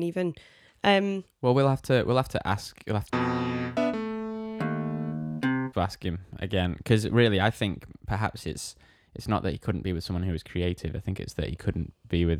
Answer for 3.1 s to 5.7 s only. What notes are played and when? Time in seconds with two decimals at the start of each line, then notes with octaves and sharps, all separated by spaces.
3.13 F2 B2
3.77 B3 D4 E5
3.93 A3
4.60 D#2
5.43 C3